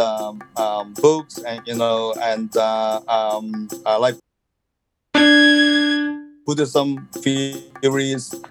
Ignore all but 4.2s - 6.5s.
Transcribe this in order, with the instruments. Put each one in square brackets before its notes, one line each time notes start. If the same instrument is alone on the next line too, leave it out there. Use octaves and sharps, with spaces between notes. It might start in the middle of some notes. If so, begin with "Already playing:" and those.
[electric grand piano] D4 [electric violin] G#6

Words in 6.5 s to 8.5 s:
Buddhism theories,